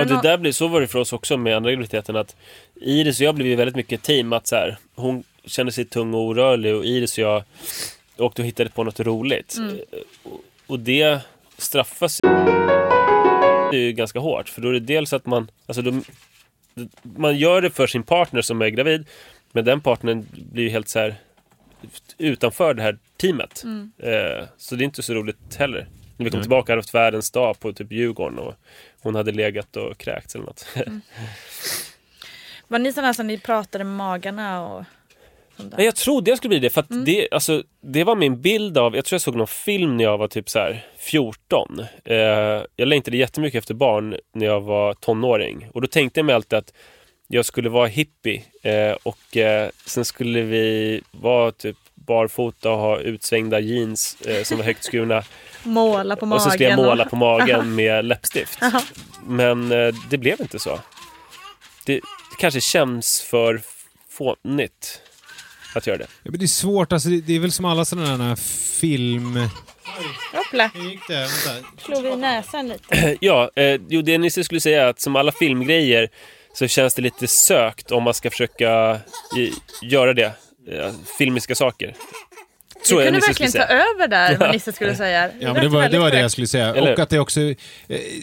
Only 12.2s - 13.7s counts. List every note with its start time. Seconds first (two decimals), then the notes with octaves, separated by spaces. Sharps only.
12.23 F#1 F#2 E3 F#4
12.47 A#4
12.68 C#5
12.91 B4
13.07 G#4
13.24 F#4
13.42 C#5